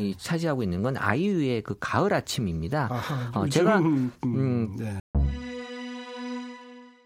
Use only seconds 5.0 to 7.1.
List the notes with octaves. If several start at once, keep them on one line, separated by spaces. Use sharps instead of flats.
C#2 B3 B5